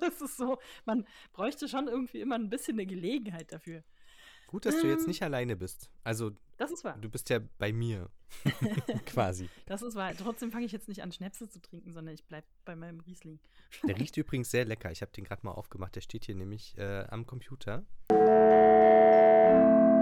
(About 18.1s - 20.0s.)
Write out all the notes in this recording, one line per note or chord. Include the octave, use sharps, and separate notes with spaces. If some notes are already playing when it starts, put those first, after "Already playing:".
Already playing: F#3 A3 E4 A4 F#5
E5
F#5
E5
E5
F#3 A3 C4 E4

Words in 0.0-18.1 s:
das ist so, man bräuchte schon irgendwie immer ein bisschen eine Gelegenheit dafür. Gut, dass du jetzt Ähm. nicht alleine bist. Also Das ist wahr. Du bist ja bei mir. Quasi. Das ist wahr. Trotzdem fange ich jetzt nicht an, Schnäpse zu trinken, sondern ich bleibe bei meinem Riesling. Der riecht übrigens sehr lecker. Ich habe den gerade mal aufgemacht. Der steht hier nämlich äh, am Computer.